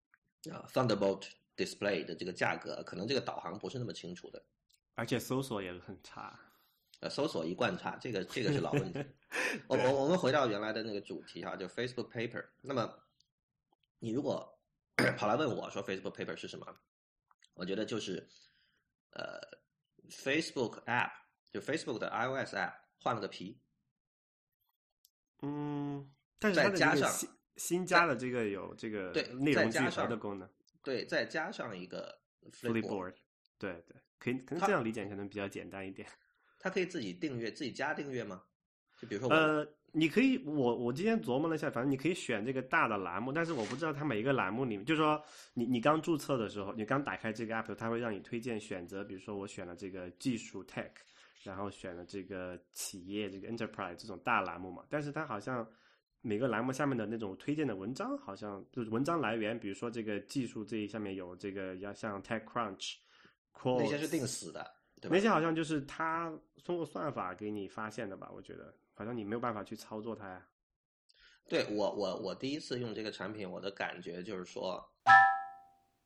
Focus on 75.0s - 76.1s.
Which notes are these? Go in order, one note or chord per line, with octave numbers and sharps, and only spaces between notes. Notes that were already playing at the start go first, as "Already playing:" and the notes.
F5 G5 B5 E6 G#6 A6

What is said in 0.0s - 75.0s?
啊 Thunderbolt Display 的这个价格，可能这个导航不是那么清楚的。而且搜索也很差。呃，搜索一贯差，这个这个是老问题。我我我们回到原来的那个主题哈，就 Facebook Paper。那么，你如果 跑来问我说 Facebook Paper 是什么，我觉得就是呃 Facebook App，就 Facebook 的 iOS App 换了个皮。嗯，再加上这个新新加的这个有这个对内容聚合的功能对，再加上一个 Flipboard，对对，可以可能这样理解可能比较简单一点。它可以自己订阅，自己加订阅吗？就比如说我，呃，你可以，我我今天琢磨了一下，反正你可以选这个大的栏目，但是我不知道它每一个栏目里面，就是说 你你刚注册的时候，你刚打开这个 app，它会让你推荐选择，比如说我选了这个技术 tech，然后选了这个企业这个 enterprise 这种大栏目嘛，但是它好像 每个栏目下面的那种推荐的文章，好像就是文章来源，比如说这个技术这一下面有这个要像 TechCrunch，那些是定死的，对吧那？些好像就是他通过算法给你发现的吧？我觉得好像你没有办法去操作它呀。对我我我第一次用这个产品，我的感觉就是说，